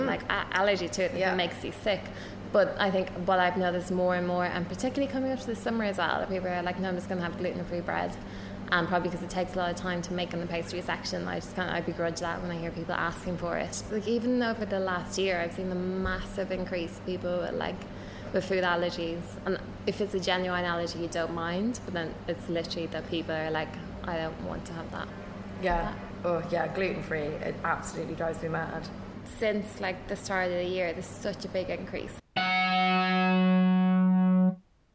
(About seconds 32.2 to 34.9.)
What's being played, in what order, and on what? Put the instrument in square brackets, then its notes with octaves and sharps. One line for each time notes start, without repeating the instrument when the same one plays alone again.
[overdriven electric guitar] F#3 F#5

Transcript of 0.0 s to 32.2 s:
like a- allergy to it, yeah. it makes you sick. But I think what I've noticed more and more, and particularly coming up to the summer as well, that people are like, no, I'm just going to have gluten free bread. And probably because it takes a lot of time to make in the pastry section, I just kind of I begrudge that when I hear people asking for it. Like even over the last year, I've seen a massive increase people with, like with food allergies, and if it's a genuine allergy, you don't mind. But then it's literally that people are like, I don't want to have that. Yeah. Oh yeah, gluten free. It absolutely drives me mad since like the start of the year, there's such a big increase.